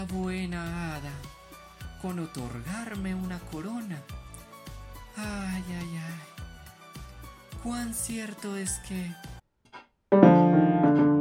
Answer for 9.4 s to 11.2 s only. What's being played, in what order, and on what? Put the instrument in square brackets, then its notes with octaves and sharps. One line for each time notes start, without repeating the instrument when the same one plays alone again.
[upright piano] G3
D3 F3
D#3
D3
D3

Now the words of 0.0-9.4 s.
buena hada con otorgarme una corona. Ay, ay, ay. Cuán cierto es que